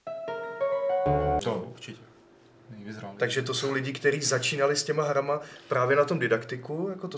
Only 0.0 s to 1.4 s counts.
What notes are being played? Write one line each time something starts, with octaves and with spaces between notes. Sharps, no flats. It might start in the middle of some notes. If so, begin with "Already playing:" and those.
E5
A#4
A#6
C#5
B5
F#5
D2
F#5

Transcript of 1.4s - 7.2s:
To určitě. Nejvyzrálej. Takže to jsou lidi, kteří začínali s těma hrama právě na tom didaktiku, jako to